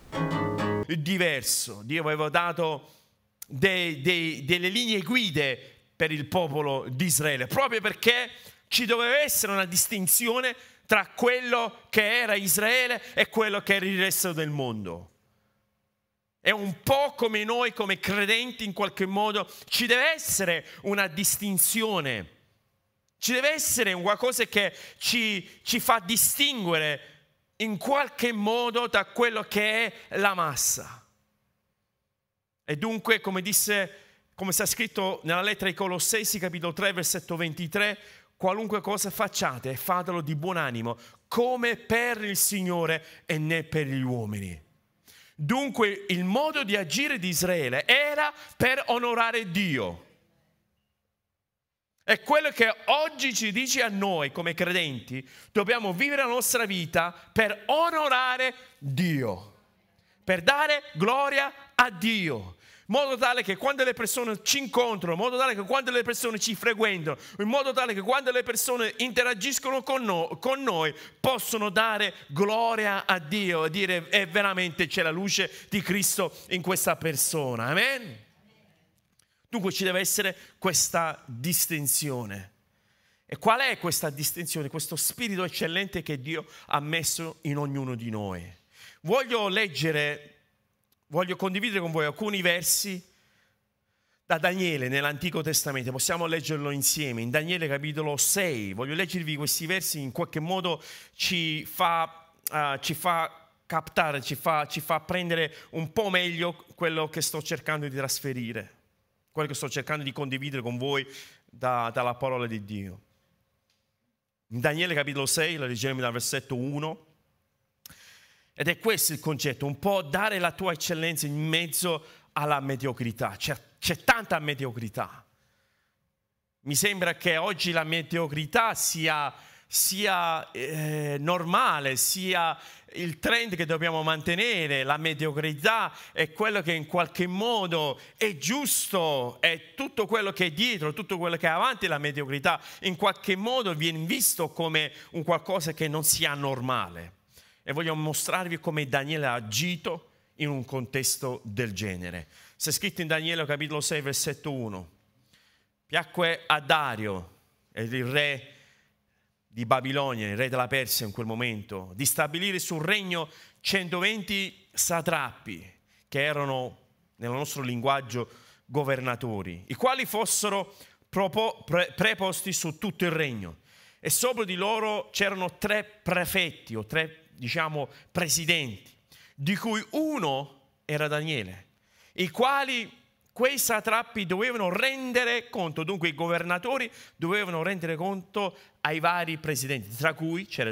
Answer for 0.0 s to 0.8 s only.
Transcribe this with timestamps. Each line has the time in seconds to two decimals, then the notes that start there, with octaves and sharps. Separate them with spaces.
0.12 E2 D#3 F3 C#4 B4
0.31 G#2 D4 B5
0.58 G#2 G#3 C#5 F#5 A#5 B5